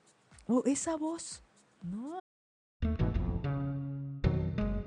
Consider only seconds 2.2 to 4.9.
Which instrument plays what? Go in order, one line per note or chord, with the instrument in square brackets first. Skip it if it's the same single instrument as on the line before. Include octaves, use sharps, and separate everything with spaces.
[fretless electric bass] D#2 A3
G1 G#2 B2 E3
F#1 B1 F2
C#3
F2 B2 D#3 F#3
F#1 G#3